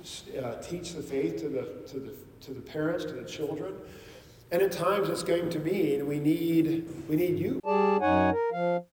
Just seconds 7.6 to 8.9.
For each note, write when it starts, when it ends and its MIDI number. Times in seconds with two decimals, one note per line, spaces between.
7.66 7.97 55
7.66 7.97 68
7.66 7.97 74
7.66 7.97 81
8.01 8.30 42
8.01 8.30 63
8.01 8.30 73
8.01 8.30 78
8.01 8.30 80
8.31 8.50 70
8.52 8.77 53
8.52 8.77 77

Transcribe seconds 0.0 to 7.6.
uh, teach the faith to the, to, the, to the parents, to the children. And at times it's going to mean we need, we need you.